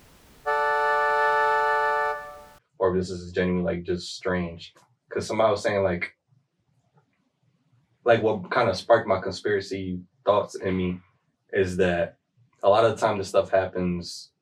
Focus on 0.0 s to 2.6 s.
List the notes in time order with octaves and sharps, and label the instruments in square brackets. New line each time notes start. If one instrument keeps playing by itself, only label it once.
[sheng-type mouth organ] A4 D5 F#5